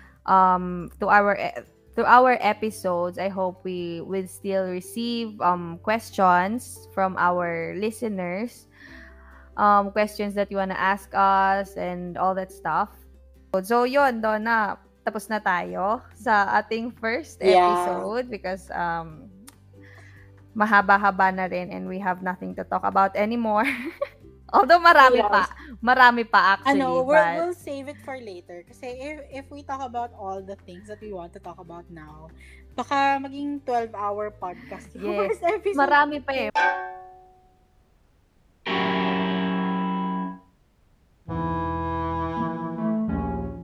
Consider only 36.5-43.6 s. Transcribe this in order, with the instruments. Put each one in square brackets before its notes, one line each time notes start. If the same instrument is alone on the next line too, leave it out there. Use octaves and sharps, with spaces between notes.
[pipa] F#4 C#5 G5 A5
[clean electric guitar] F#3 C#4 E4 F#4 G4 A#4
[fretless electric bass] F#1 E2 [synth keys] G#2 [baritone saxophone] E3
[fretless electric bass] E1
F3 A#3
[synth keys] A3
[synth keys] A#1 D#2 C#4 [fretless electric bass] F3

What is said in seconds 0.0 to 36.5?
um, to our through our episodes, I hope we will still receive um, questions from our listeners, um, questions that you want to ask us and all that stuff. So, yun, Donna, tapos na tayo sa ating first episode yeah. because um, mahaba-haba na rin and we have nothing to talk about anymore. Although marami yes. pa. Marami pa actually. Ano, we'll, but... we'll save it for later. Kasi if, if we talk about all the things that we want to talk about now, baka maging 12-hour podcast yes. episode. Marami pa eh.